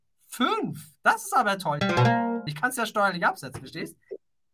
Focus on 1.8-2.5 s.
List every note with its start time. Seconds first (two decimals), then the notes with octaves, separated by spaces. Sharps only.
1.81 G3
1.89 F3
1.97 B2
2.05 A#3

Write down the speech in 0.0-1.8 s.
fünf. Das ist aber toll.